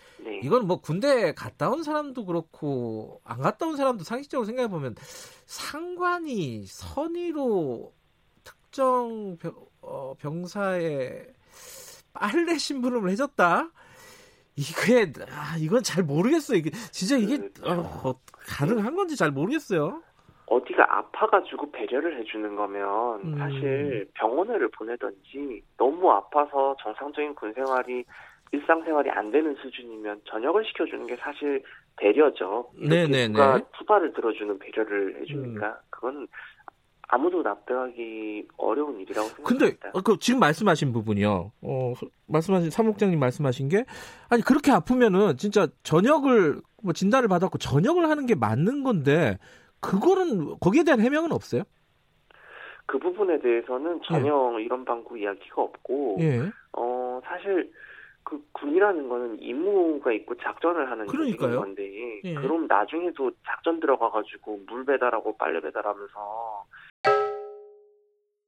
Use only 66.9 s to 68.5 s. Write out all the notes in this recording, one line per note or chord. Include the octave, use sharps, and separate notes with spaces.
G#4 C#5 D#5 G5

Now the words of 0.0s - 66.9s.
네. 이건 뭐 군대 갔다 온 사람도 그렇고 안 갔다 온 사람도 상식적으로 생각해 보면 상관이 선의로 특정 병, 어, 병사의 빨래 심부름을 해줬다. 이게 아, 이건 잘 모르겠어요. 이게 진짜 이게 그렇죠. 어, 가능한 건지 잘 모르겠어요. 어디가 아파가지고 배려를 해주는 거면 음. 사실 병원을 보내든지 너무 아파서 정상적인 군 생활이 일상생활이 안 되는 수준이면 전역을 시켜주는 게 사실 배려죠. 네네네. 누가 투바를 들어주는 배려를 해주니까 음. 그건 아무도 납득하기 어려운 일이라고 생각합니다. 근데 그 지금 말씀하신 부분이요. 어, 말씀하신 사무국장님 말씀하신 게 아니 그렇게 아프면은 진짜 전역을 뭐 진단을 받았고 전역을 하는 게 맞는 건데 그거는 거기에 대한 해명은 없어요? 그 부분에 대해서는 전혀 예. 이런 방구 이야기가 없고 예. 어 사실 그 군이라는 거는 임무가 있고 작전을 하는 그러니까요. 건데 예. 그럼 나중에도 작전 들어가가지고 물 배달하고 빨래 배달하면서